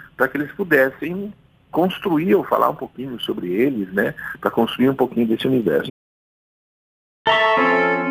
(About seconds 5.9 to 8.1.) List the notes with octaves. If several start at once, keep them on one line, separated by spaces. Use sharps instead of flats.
A4 E5 A#5 C#6
F3 C4 C#4 A4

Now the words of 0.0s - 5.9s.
para que eles pudessem construir ou falar um pouquinho sobre eles, né, para construir um pouquinho desse universo.